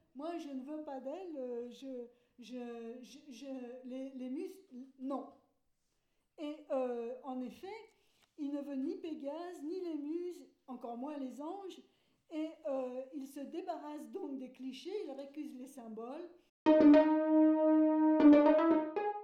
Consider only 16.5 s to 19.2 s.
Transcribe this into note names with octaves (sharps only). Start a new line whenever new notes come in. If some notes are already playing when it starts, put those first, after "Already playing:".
D#4
D4
D#4
D4
D4
D#4
E4
D#4
G#4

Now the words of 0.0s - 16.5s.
Moi, je ne veux pas d'elles. Euh, je, les, les, non. Et en effet, il ne veut ni Pégase, ni les muses, encore moins les anges, et euh, il se débarrasse donc des clichés, il récuse les symboles,